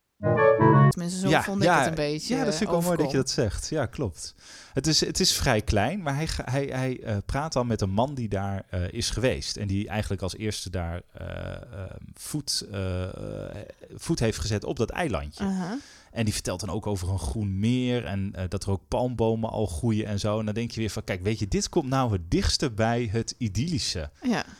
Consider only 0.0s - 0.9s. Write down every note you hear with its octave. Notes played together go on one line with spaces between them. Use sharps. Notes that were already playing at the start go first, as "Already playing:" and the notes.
G2 A#2 D#3 G#3
A4 C#5 D5
G2 B2 D3 A3 D#4 E4
C#3 G#3 F#4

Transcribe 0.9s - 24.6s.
Tenminste, zo vond ik het een beetje Ja, dat vind ik wel mooi dat je dat zegt. Ja, klopt. Het is, het is vrij klein, maar hij, hij, hij eh, praat dan met een man die daar eh, is geweest. En die eigenlijk als eerste daar voet, voet heeft gezet op dat eilandje. Aha. En die vertelt dan ook over een groen meer en eh, dat er ook palmbomen al groeien en zo. En dan denk je weer van, kijk, weet je, dit komt nou het dichtste bij het idyllische. Ja.